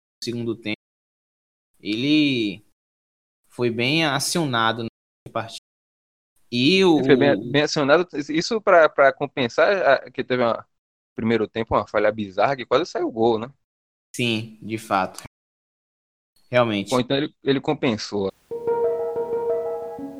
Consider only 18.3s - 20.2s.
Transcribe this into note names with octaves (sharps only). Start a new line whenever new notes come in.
A#4
A#4
E5
G#5
A#4
A#4
E5
G#5
G#5
C#4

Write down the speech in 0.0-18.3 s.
segundo tempo. Ele foi bem acionado na partida. E o. foi bem, bem acionado, isso para compensar que teve um primeiro tempo uma falha bizarra que quase saiu o gol, né? Sim, de fato. Realmente. Bom, então ele, ele compensou